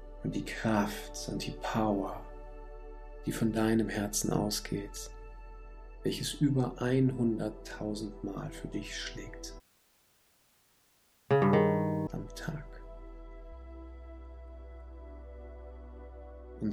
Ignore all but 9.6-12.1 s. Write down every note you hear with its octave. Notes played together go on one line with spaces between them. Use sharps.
C#3
G2
D#3